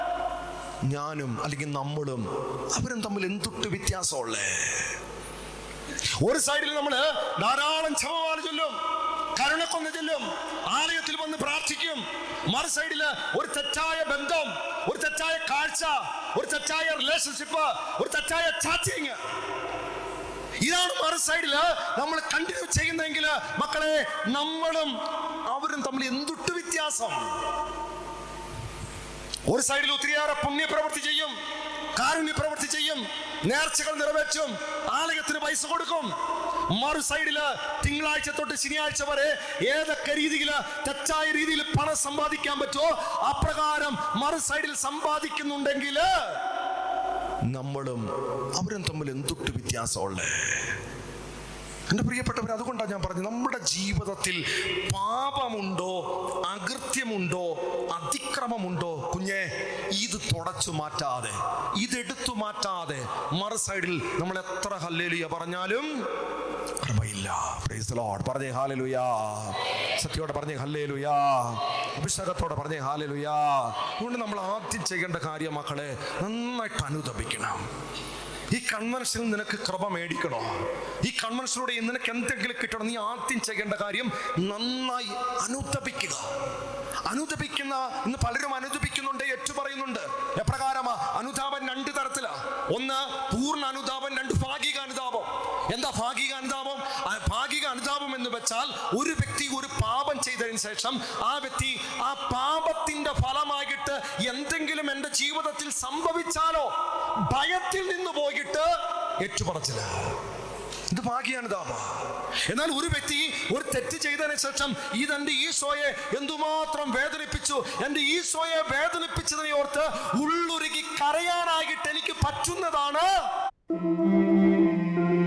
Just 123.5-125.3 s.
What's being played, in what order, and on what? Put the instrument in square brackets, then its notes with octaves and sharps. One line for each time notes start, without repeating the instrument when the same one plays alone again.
[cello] F3 [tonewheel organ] E4
[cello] G3
G3
F3
[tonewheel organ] F4